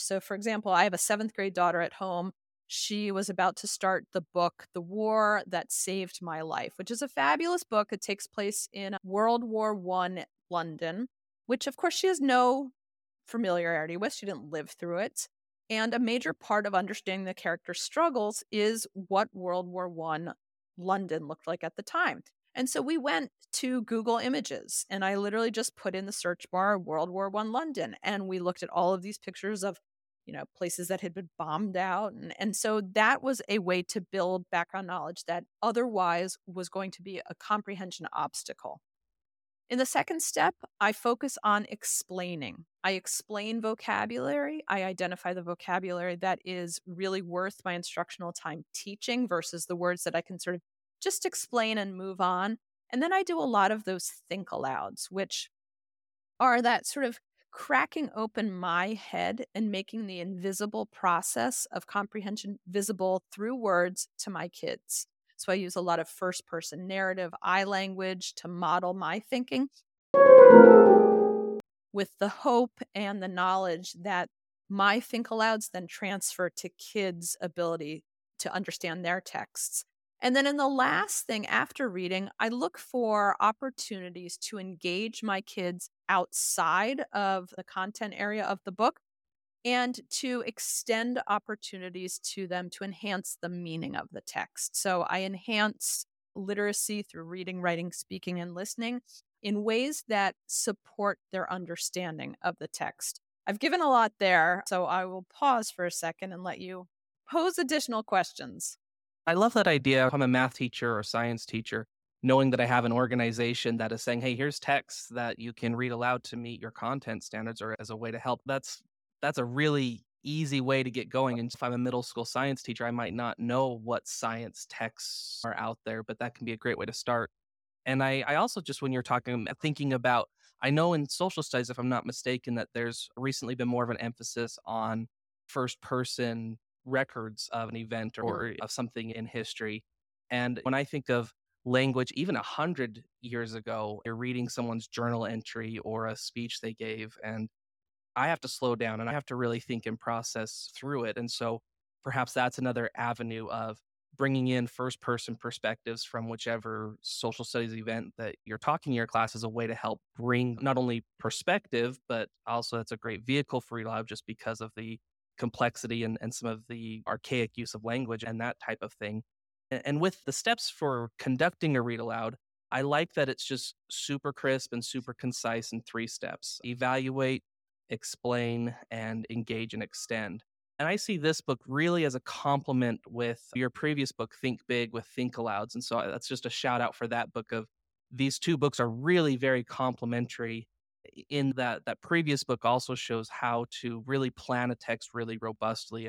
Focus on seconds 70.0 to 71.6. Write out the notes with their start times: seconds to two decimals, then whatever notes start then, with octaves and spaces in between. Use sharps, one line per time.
70.14 C#5
70.26 C5
70.38 B4
70.50 A3 C4 F4 A#4
70.64 A4
70.71 G#4
70.86 G4
70.92 G#4
71.12 G#4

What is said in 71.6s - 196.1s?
with the hope and the knowledge that my think alouds then transfer to kids' ability to understand their texts. And then in the last thing after reading, I look for opportunities to engage my kids outside of the content area of the book and to extend opportunities to them to enhance the meaning of the text. So I enhance literacy through reading, writing, speaking, and listening in ways that support their understanding of the text. I've given a lot there, so I will pause for a second and let you pose additional questions. I love that idea. If I'm a math teacher or science teacher, knowing that I have an organization that is saying, hey, here's texts that you can read aloud to meet your content standards or as a way to help. That's that's a really easy way to get going. And if I'm a middle school science teacher, I might not know what science texts are out there, but that can be a great way to start. And I, I also just, when you're talking, uh, thinking about, I know in social studies, if I'm not mistaken, that there's recently been more of an emphasis on first person records of an event or of something in history. And when I think of language, even a hundred years ago, you're reading someone's journal entry or a speech they gave, and I have to slow down and I have to really think and process through it. And so perhaps that's another avenue of bringing in first person perspectives from whichever social studies event that you're talking to your class is a way to help bring not only perspective, but also it's a great vehicle for aloud just because of the complexity and, and some of the archaic use of language and that type of thing. And, and with the steps for conducting a read aloud, I like that it's just super crisp and super concise in three steps evaluate, explain, and engage and extend. And I see this book really as a complement with your previous book, Think Big with Think Alouds. And so uh, that's just a shout out for that book of these two books are really very complementary in that that previous book also shows how to really plan a text really robustly.